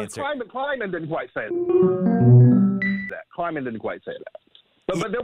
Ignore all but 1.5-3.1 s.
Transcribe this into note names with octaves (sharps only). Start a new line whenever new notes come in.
F4
F#4
F#3
A#3
B2
B3
G3
B6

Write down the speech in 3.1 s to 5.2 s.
that. Kleiman didn't quite say that. But, but there